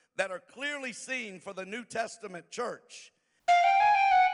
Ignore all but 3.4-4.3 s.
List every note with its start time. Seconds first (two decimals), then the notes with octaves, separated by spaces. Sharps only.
3.48 F5
3.64 G5
3.80 G#5
3.95 G5
4.11 F#5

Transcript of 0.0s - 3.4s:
that are clearly seen for the New Testament church.